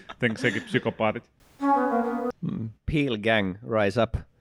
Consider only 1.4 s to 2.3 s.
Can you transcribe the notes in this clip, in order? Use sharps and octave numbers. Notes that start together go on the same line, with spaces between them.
C#4
B3
A#3
B3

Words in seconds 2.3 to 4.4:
Mm, Peel Gang, Rise Up.